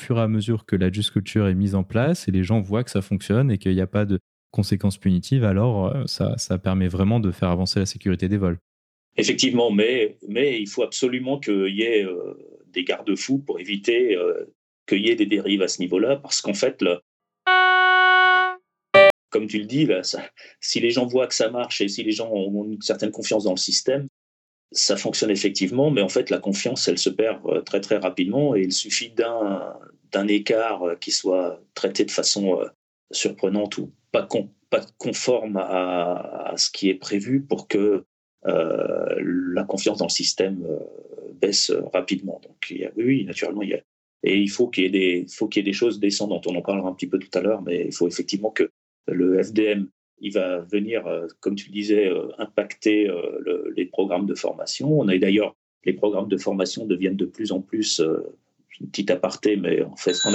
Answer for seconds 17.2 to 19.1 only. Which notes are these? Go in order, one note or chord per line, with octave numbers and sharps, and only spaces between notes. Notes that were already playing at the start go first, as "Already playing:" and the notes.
F#4
G4 D5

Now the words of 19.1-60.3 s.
comme tu le dis, là, si les gens voient que ça marche et si les gens ont une certaine confiance dans le système, ça fonctionne effectivement, mais en fait, la confiance, elle se perd très très rapidement et il suffit d'un d'un écart qui soit traité de façon surprenante ou pas, pas conforme à, ce qui est prévu pour que euh, la confiance dans le système baisse rapidement. Donc, oui, naturellement, il y a, Et il faut qu'il y ait des, faut qu'il y ait des choses descendantes. On en parlera un petit peu tout à l'heure, mais il faut effectivement que le FDM, il va venir, euh, comme tu le disais, euh, impacter euh, les programmes de formation. On a d'ailleurs, les programmes de formation deviennent de plus en plus, une petite aparté, mais on fait ce qu'on